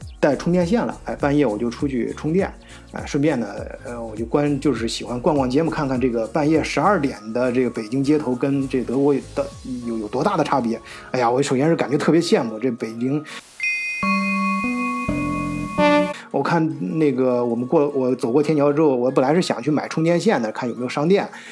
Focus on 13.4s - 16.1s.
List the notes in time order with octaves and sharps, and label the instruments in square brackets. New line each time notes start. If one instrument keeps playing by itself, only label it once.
[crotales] C7 D#7
[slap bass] G3 [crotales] C#6
[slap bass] B3
F1 G#3 D4
[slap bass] F#3 [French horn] D4